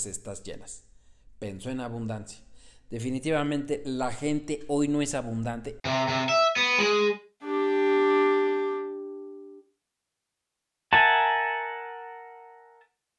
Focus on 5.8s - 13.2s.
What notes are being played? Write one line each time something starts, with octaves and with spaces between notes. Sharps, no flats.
C3
C3
E5
B3
G#3
D4 G4
A#4 E5 F#5 G#5 A5